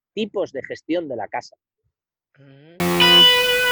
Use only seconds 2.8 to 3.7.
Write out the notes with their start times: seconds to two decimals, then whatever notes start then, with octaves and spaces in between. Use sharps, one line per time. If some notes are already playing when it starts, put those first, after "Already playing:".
Already playing: F2
3.02 B4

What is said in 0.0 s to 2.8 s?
tipos de gestión de la casa. Mm.